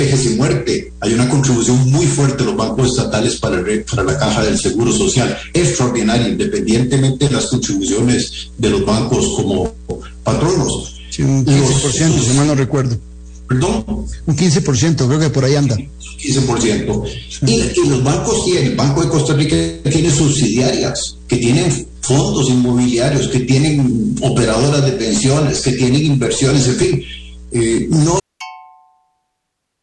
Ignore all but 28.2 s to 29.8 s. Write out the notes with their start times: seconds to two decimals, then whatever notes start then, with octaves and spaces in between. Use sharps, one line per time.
28.40 F#5 A5 C6 C#7 F7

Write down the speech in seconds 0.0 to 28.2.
vejez y muerte. Hay una contribución muy fuerte de los bancos estatales para, para la caja del Seguro Social, extraordinaria, independientemente de las contribuciones de los bancos como patronos. Sí, un 15%, si mal no recuerdo. ¿Perdón? Un 15%, creo que por ahí anda. 15%. Y, y los bancos tienen, el Banco de Costa Rica tiene subsidiarias, que tienen fondos inmobiliarios, que tienen operadoras de pensiones, que tienen inversiones, en fin eh, no